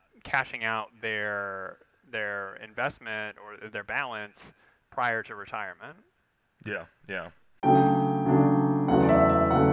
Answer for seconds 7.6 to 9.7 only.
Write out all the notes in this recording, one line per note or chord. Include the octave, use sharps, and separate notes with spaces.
C#3 F#3 A3 D4 G5
C#3 F#3 A3 D4
E2 C#3 F#3 A3 F#5
D5
E5
E5
C#3 F#3 A3 F#5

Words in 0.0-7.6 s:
cashing out their their investment or their balance prior to retirement. Yeah, yeah.